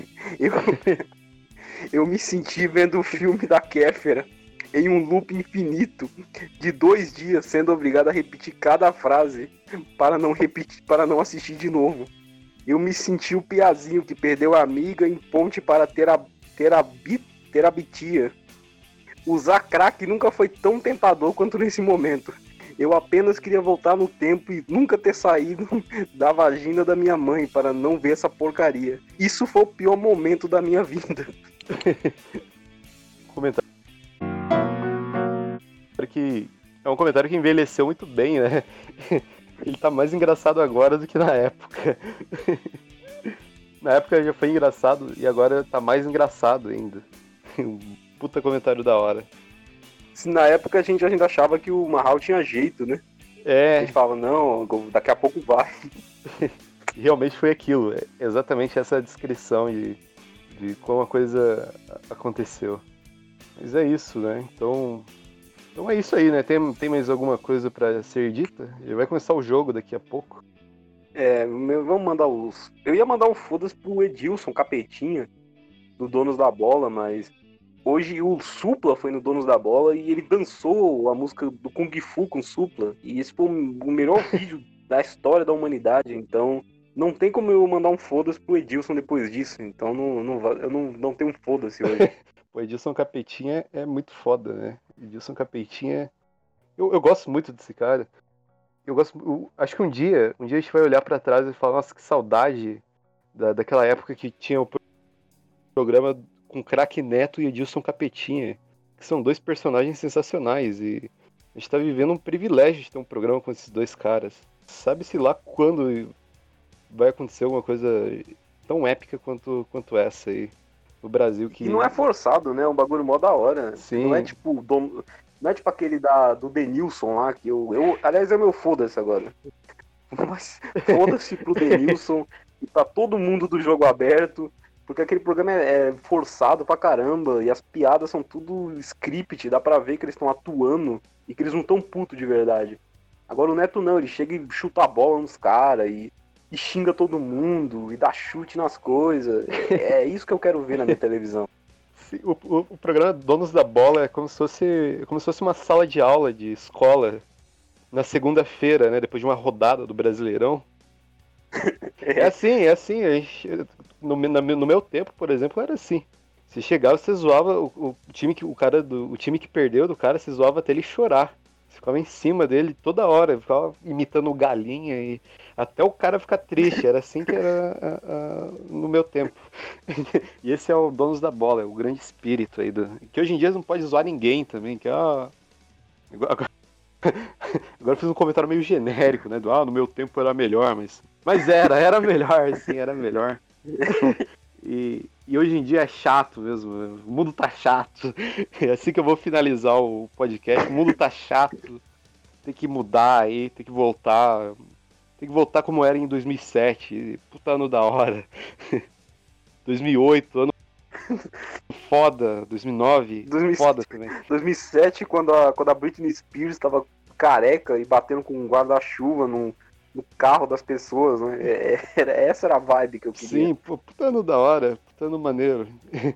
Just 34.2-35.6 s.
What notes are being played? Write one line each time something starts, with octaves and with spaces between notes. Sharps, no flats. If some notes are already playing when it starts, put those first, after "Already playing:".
Already playing: F#2 D#3 A#3
B2 F#3 A#3 E4
F#4
B2 F#3 A#3 F#4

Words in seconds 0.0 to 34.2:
Eu, eu me senti vendo o filme da Kéfera em um loop infinito de dois dias, sendo obrigado a repetir cada frase para não repetir, para não assistir de novo. Eu me senti o piazinho que perdeu a amiga em ponte para ter a, ter Usar crack nunca foi tão tentador quanto nesse momento. Eu apenas queria voltar no tempo e nunca ter saído da vagina da minha mãe para não ver essa porcaria. Isso foi o pior momento da minha vida. comentário